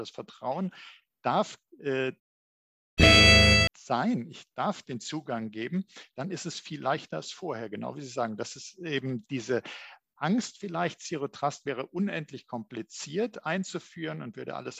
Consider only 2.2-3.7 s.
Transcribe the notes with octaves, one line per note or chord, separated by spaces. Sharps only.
D#2 G#2 E5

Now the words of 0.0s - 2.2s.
das Vertrauen darf äh,